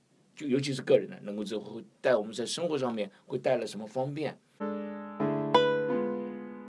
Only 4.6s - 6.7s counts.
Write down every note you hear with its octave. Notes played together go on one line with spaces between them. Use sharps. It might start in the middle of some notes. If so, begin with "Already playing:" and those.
Already playing: G#3 D4 A4
D3 A3 E4 G#4
B4
G#3 B3 F4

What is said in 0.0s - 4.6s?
就尤其是个人的人工智慧会带我们在生活上面会带来什么方便？